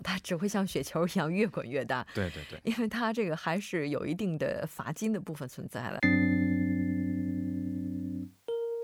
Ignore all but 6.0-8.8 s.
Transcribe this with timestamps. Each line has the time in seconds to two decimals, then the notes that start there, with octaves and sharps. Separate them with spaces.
6.03 G2 F#3 C4 D4 A6 C7
8.48 A#4